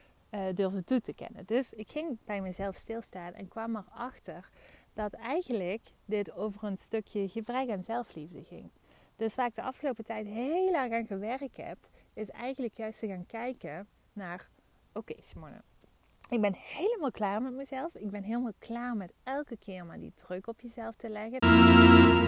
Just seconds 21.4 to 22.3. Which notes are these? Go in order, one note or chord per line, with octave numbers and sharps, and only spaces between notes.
F2 A#3 E4 F6